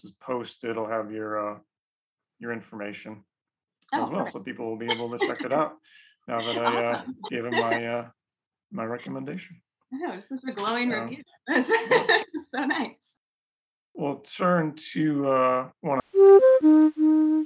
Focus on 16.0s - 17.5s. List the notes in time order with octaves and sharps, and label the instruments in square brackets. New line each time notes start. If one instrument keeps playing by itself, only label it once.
[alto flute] G4
C5
D#4
D#4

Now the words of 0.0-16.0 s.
is posted, it'll have your, uh, your information Oh, as well, perfect. so people will be able to check it out. Now that I, uh, Awesome. gave him my, uh, my recommendation. Oh, this is a glowing Yeah. review. so nice. We'll turn to, uh, one